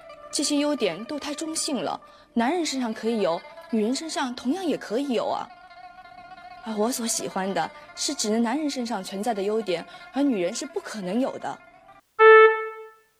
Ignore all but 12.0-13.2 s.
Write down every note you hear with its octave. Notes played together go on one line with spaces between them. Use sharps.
A4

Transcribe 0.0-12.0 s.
这些优点都太中性了。男人身上可以有，女人身上同样也可以有啊。而我所喜欢的是只能男人身上存在的优点，而女人是不可能有的。